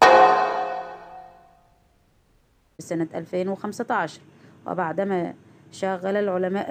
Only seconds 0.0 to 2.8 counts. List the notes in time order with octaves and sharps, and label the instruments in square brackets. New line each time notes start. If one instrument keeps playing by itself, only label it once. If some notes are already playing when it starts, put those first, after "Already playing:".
[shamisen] F3 F#4 G#4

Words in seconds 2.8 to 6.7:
سنة 2015 وبعدما شغل العلماء